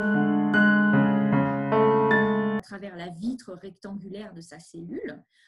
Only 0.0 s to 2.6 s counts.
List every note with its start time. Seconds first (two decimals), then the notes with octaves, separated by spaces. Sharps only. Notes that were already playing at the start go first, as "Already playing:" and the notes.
Already playing: G#3 A3 F#6
0.14 D3
0.54 G#3 F#6
0.93 C#3
1.32 C#3
1.72 A3
2.11 G#3 A6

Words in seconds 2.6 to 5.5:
travers la vitre rectangulaire de sa cellule,